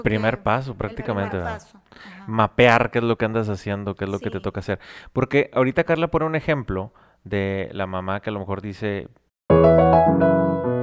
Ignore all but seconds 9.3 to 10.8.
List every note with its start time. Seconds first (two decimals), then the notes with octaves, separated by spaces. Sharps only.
9.50 E2 E3 G#4 C#5
9.64 B4 E5
9.78 C#5 F#5
9.93 E5 G#5
10.06 F#2 C#3 E3
10.20 B4 E5
10.64 B2